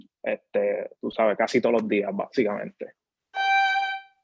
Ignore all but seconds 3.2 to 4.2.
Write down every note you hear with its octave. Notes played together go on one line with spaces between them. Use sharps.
G5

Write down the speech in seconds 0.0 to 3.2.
este, tú sabes, casi todos los días, básicamente.